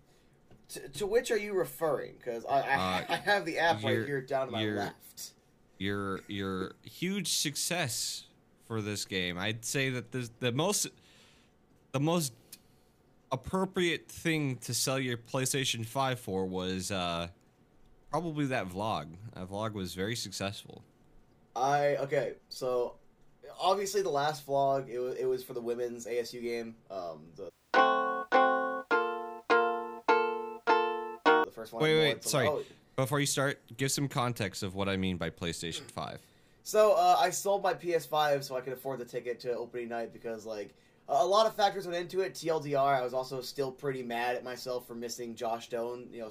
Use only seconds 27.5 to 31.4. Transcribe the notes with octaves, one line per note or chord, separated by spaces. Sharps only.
F#3 A3 C4 F#4
F#3 A3 C4 F#4
A#3 F4 A4
A#3 F4 A4
A#3 F4 A4
A#3 F4 A4
D#3 A#3 D#4 F#4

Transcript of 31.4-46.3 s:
the first one. Wait, wait. So- sorry. oh, Before you start, give some context of what I mean by PlayStation 5. So uh, I sold my PS5 so I could afford the ticket to opening night because like a lot of factors went into it. TLDR, I was also still pretty mad at myself for missing Josh Stone, you know,